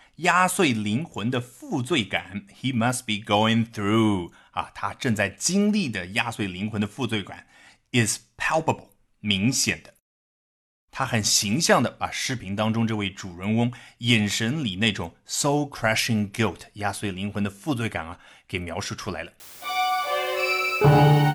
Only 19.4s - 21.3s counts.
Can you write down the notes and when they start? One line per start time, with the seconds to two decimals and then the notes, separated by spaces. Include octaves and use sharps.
19.62 F#5 D6
20.05 F#4 C5 D5
20.36 E6 D7
20.81 D3 G#4 F#5 G5 A#5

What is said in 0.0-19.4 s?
压碎灵魂的负罪感，He must be going through 啊，他正在经历的压碎灵魂的负罪感，is palpable 明显的。他很形象的把视频当中这位主人翁眼神里那种 soul crushing guilt 压碎灵魂的负罪感啊，给描述出来了。